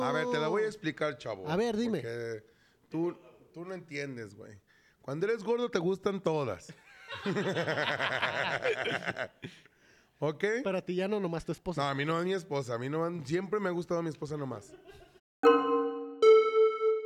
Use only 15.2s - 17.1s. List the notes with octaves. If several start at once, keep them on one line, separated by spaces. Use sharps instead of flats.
C#4 A#4 C6
A4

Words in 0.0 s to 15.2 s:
A ver, te la voy a explicar, chavo. A ver, dime. Porque tú, tú no entiendes, güey. Cuando eres gordo te gustan todas. ¿Ok? Pero a ti ya no, nomás tu No, esposa. a mí no es mi esposa. A mí no siempre me ha gustado mi esposa nomás.